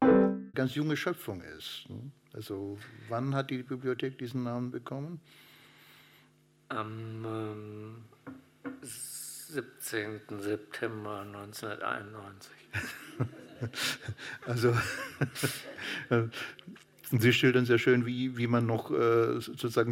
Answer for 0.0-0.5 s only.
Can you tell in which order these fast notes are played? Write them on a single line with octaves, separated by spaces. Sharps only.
C4 B4 A4 G3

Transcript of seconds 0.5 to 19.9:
ganz junge Schöpfung ist. Ne? Also wann hat die Bibliothek diesen Namen bekommen? Am ähm, 17. September 1991. also Sie schildern sehr schön, wie, wie man noch äh, sozusagen